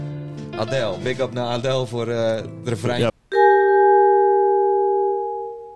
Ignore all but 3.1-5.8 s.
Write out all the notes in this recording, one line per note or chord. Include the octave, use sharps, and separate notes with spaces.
G4 A#4 G#5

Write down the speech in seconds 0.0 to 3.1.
Adele. Big up naar Adele voor eh de refreintje.